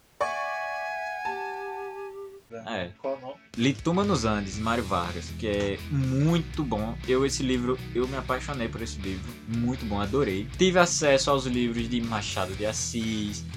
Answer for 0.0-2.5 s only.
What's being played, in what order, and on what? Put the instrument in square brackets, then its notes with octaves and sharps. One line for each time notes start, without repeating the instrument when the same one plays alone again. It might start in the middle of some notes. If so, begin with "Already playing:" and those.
[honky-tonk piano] D5 C#6 [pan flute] E5 [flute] F#5 [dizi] G#5
[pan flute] G4 [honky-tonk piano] A5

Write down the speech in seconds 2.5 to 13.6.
Sacada. É. qual nome? Lituma nos Andes, Mário Vargas, que é muito bom. Eu esse livro, eu me apaixonei por esse livro, muito bom, adorei. Tive acesso aos livros de Machado de Assis.